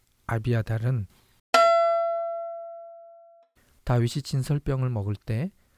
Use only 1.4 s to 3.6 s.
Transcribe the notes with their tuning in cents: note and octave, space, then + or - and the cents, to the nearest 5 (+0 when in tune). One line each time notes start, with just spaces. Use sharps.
E5 +40